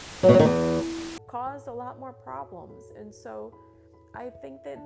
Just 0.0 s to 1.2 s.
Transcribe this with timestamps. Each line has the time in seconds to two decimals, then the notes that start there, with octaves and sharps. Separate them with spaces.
0.23 F#3
0.29 B2
0.34 F#3
0.39 D#3
0.45 E2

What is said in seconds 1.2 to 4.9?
caused a lot more problems. And so I think that